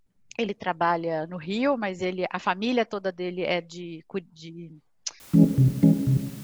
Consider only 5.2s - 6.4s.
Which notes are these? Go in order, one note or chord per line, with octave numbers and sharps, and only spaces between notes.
E3 G#3 C#4
C3
E3 G#3 C#4
C3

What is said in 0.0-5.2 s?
ele trabalha no Rio, mas ele, a família toda dele é de, de,